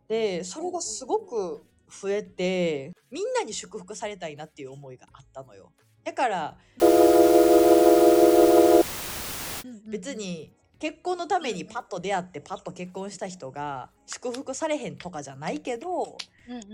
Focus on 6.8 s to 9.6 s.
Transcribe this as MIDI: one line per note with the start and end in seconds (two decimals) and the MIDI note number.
6.81 8.81 64
6.81 8.81 65
6.81 8.81 68
6.81 8.81 71
6.81 8.81 75
6.81 8.81 77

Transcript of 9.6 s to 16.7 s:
別に結婚のためにパッと出会ってパッと結婚した人が祝福されへんとかじゃないけど、